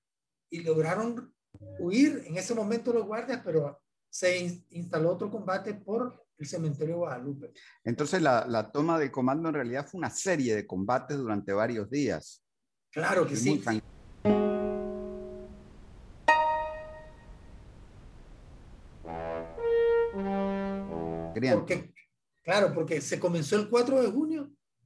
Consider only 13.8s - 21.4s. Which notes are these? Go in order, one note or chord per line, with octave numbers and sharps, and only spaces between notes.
G#3 F#4
D#5 A#5
E2
A#4
G3
E2